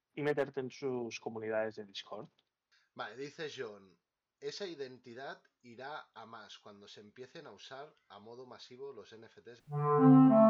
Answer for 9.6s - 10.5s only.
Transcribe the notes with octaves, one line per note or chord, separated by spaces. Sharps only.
D3
C4
A3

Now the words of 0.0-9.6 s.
y meterte en sus comunidades de Discord. Vale, dice John, esa identidad irá a más cuando se empiecen a usar a modo masivo los NFTs